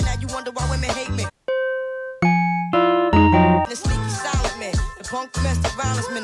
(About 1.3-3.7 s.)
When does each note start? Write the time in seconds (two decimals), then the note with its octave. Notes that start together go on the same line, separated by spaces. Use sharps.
1.48 C5
2.22 F3 G#5 C#7
2.73 E4 F4 D5 E6
3.13 F2 G#3 D#4 A#5
3.32 F3 F#3 D#5 G5 A#5